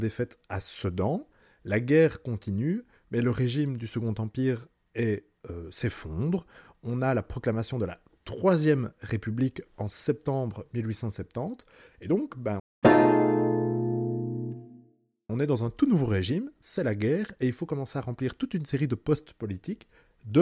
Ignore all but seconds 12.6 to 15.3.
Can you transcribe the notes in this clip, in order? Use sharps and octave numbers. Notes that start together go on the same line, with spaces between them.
B2 A3 D#4 F4 G#4 A4